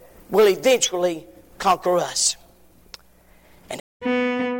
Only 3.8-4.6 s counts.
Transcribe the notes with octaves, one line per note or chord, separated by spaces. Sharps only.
B3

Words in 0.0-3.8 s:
will eventually conquer us. And